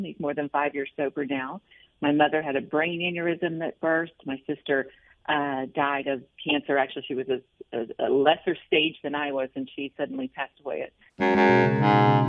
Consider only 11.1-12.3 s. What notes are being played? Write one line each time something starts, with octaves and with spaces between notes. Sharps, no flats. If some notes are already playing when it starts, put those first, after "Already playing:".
F#2 G#3
F#2 G#3
B2
C#3
G#2 C#3
B2
C#3